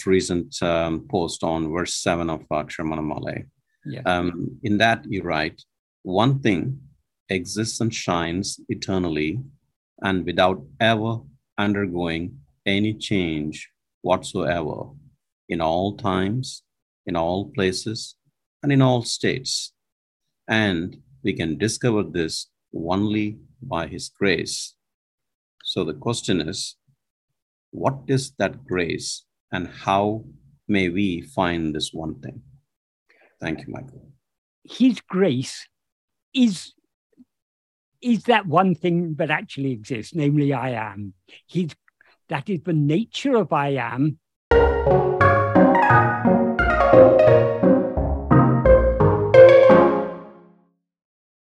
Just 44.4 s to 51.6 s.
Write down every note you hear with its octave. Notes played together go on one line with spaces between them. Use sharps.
C#2 A#4
C#3 F#3
G#2 C#5 F5
F#3 C4 D#4
A#5
G#5
A#2 D#5 F#5
F#3 A#3
A#1 F5
D#5
C#5 F5
A#2 F#3 C4 D#4 C5 D#5
D#5
A#2 A#4 C#5
F#3 C4 D#4
C#2
C3 F3 A#3 D#4
A#1 C5
G#2 D#3 G#3
A#2 C5
C#5
C5
F3 G#3 C#4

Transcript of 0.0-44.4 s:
recent um, post on verse 7 of uh, Aksharamana Yeah. Um, in that you write, one thing exists and shines eternally and without ever undergoing any change whatsoever in all times, in all places, and in all states. And we can discover this only by His grace. So the question is, what is that grace and how may we find this one thing? Thank you, Michael. His grace is is that one thing that actually exists, namely I am. His that is the nature of I am